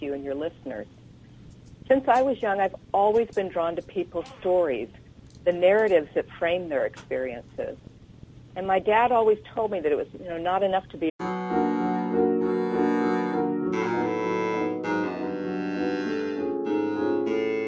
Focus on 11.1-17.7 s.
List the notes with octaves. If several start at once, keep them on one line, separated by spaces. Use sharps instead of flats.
B2 F#3
A#3 D4 F#4 A#4
F#3
A#3 D4 F#4 A#4
B2 F#3
A#3 D4 F#4 A#4
F#3
A#3 D4 F#4 A#4
F#3
A2
A#2
B3 D#4 F#4
A2
F#3
B3 D#4 F#4
G#2 F#3
F#2
B3 D#4 F#4
G2
F#3
B3 D#4 F#4
A3
C#4 F4 G#4
G#2 A3
C#4 F4 G#4
A2 A3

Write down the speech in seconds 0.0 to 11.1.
you and your listeners. Since I was young, I've always been drawn to people's stories, the narratives that frame their experiences. And my dad always told me that it was, you know, not enough to be